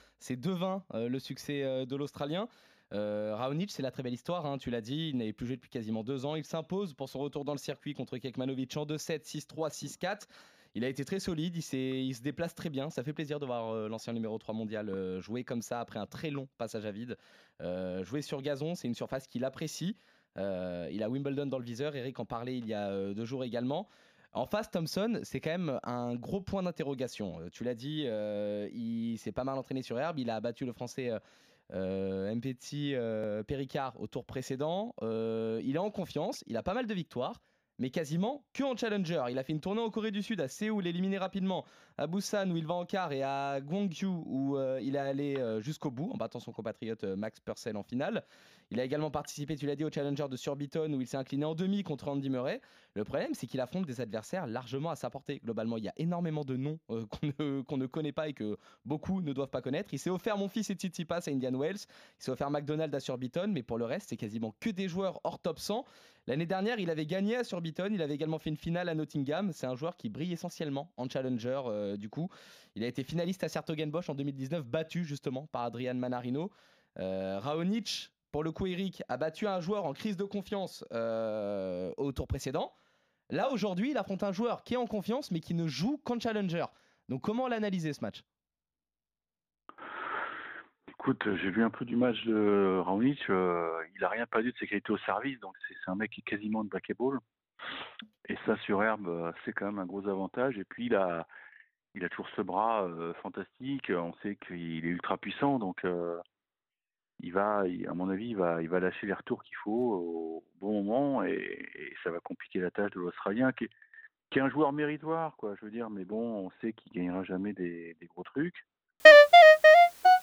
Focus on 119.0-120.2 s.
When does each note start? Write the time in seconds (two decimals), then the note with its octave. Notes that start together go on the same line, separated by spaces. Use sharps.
119.05 D#5
119.12 D5
119.33 F5
119.42 D#5
119.64 D#5
119.74 F5
120.05 F#5